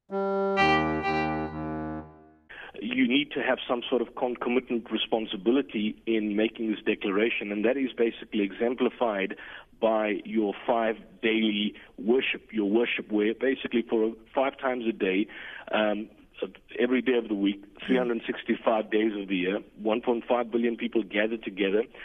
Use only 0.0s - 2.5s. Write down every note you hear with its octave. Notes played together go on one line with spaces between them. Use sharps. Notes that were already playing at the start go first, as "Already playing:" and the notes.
G3
D#2 G4
D#2 G4
D#2